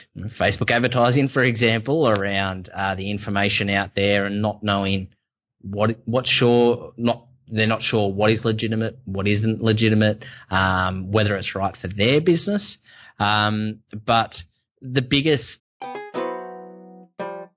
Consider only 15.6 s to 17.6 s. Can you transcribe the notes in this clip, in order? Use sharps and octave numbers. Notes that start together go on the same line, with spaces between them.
B3 G5
G#4
F#3 B3 E4 F#4 B4 C5
F3 G3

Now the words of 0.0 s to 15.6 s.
Facebook advertising, for example, around uh, the information out there and not knowing what what's sure not. They're not sure what is legitimate, what isn't legitimate, um, whether it's right for their business. Um, but the biggest